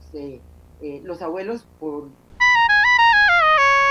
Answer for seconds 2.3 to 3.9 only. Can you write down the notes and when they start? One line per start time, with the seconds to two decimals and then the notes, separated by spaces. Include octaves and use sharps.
2.40 B5
2.55 A#5
2.69 G#5
2.84 B5
2.98 A#5
3.13 G#5
3.29 F5
3.42 D#5
3.58 C#5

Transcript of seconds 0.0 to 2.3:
eh, eh, los abuelos, por,